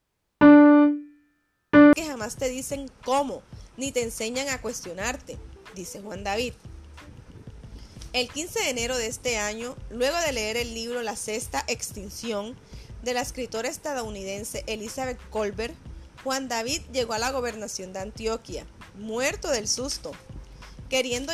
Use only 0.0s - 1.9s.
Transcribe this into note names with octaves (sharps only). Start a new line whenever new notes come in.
D4
D4